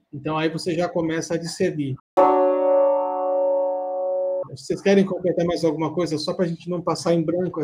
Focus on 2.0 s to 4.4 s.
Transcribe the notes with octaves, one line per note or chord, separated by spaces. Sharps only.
F#3 D4 C#5